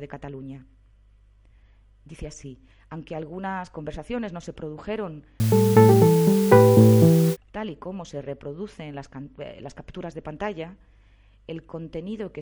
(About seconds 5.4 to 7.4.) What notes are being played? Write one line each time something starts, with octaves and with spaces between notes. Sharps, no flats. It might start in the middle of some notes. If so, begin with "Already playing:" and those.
Already playing: A2
G3 A4
A2 A4
G4
E3 A4
G3
A2 G4 B4
A2
E3